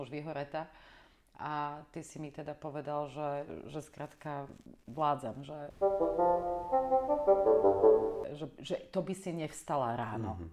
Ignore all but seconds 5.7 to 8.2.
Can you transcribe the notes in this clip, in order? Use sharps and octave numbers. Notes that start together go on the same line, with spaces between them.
G3
E3
F3
C4
C4
D4
G3
A2
G2
A2